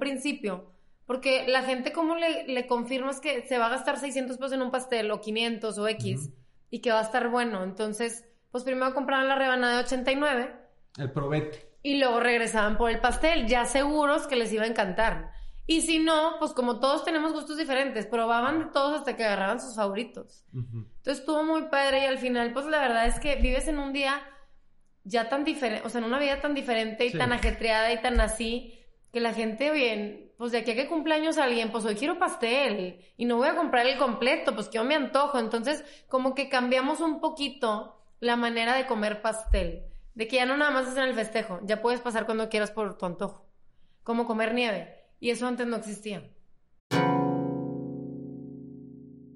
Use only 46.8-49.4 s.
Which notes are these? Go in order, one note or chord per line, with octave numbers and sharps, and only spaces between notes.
E2 C#3 F3 F#3 B4 F#5